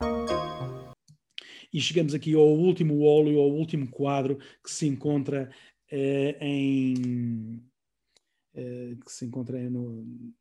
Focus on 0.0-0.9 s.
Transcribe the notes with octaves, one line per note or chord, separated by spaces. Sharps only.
D2 A#3 D#5 C#6
D#2 F4 C5 D#5 C#6 G#6
C3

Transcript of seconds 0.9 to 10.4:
E chegamos aqui ao último óleo, ao último quadro que se encontra em eh, que se encontra no,